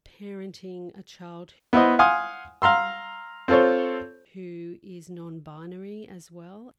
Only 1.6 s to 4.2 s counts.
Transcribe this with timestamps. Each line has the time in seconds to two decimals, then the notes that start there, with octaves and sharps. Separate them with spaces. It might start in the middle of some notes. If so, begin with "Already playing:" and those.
1.73 B3 E4 C5 D#5
1.99 F5 F#5 G#5 C6 D#6
2.62 F5 A#5 C6 E6
3.48 C4 F4 A4 C5 C#5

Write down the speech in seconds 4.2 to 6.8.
who is non binary as well,